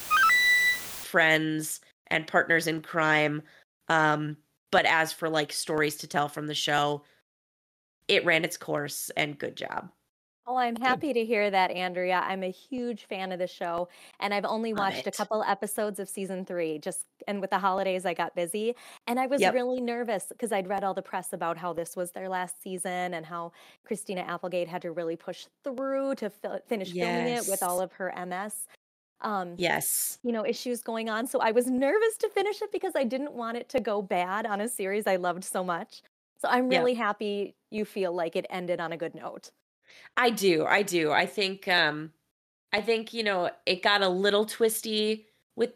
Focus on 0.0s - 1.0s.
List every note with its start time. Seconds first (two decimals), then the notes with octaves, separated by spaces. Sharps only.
0.10 D#6
0.17 G6
0.23 E6
0.29 B6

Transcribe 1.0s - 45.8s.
friends and partners in crime. Um, but as for like stories to tell from the show, it ran its course and good job. Oh, I'm happy Good. to hear that, Andrea. I'm a huge fan of the show, and I've only Love watched a couple episodes of season three. Just and with the holidays, I got busy, and I was Yep. really nervous because I'd read all the press about how this was their last season and how Christina Applegate had to really push through to finish filming it with all of her MS, um, Yes. you know, issues going on. So I was nervous to finish it because I didn't want it to go bad on a series I loved so much. So I'm Yeah. really happy you feel like it ended on a good note. I do. I do. I think um I think, you know, it got a little twisty with